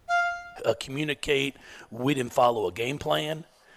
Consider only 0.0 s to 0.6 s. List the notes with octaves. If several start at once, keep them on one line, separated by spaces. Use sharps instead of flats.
F5